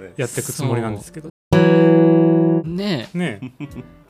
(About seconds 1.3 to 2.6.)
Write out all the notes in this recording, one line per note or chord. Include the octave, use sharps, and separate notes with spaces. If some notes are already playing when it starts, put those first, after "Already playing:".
E3 F#3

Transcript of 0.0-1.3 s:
やっていくつもりなんですけど。